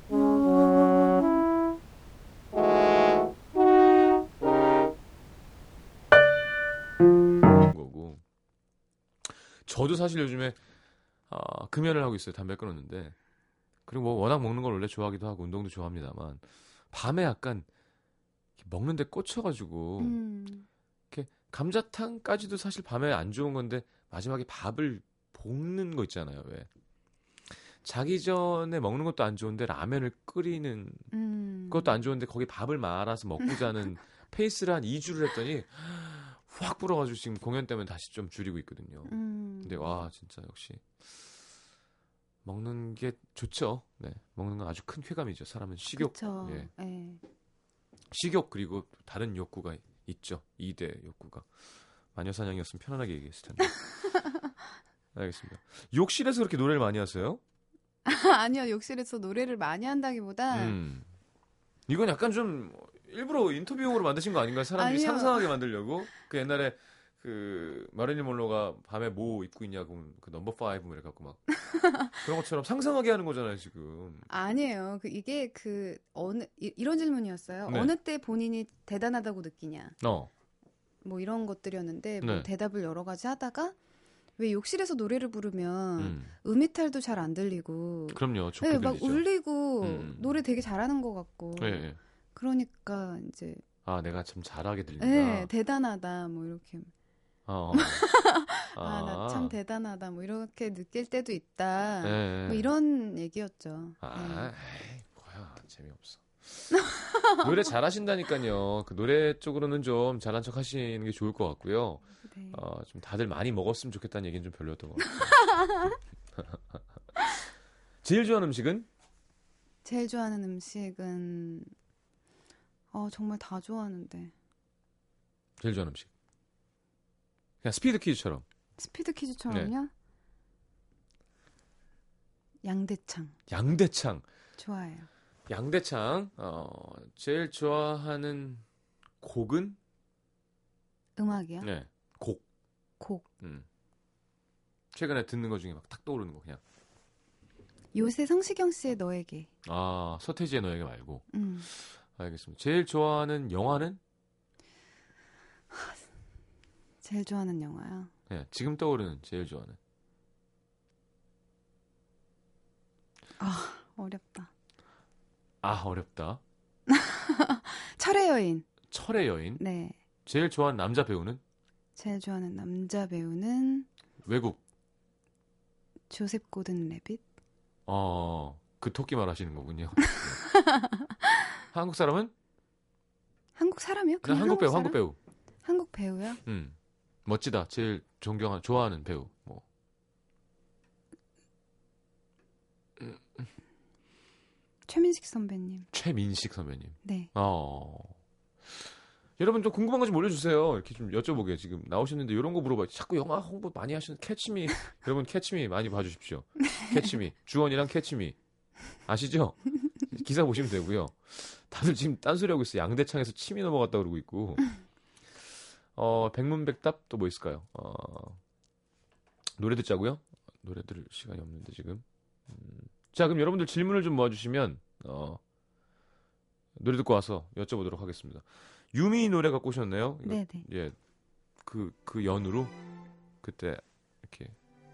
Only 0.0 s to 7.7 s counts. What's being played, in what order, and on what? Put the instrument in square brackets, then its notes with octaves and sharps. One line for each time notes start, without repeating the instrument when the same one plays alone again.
[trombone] G#3 [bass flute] C#4
[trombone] F#3
E4
[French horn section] D#2 E3 G#3 A3 F#4
D#4 F#4
C#3 D#4 G4 A#4
[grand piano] D5 F#6
F3
F#2 D#3